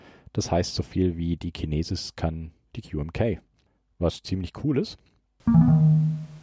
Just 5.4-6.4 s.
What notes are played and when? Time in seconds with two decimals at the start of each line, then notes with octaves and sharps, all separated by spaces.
5.47 A#3
5.54 E3
5.61 B3
5.68 D#3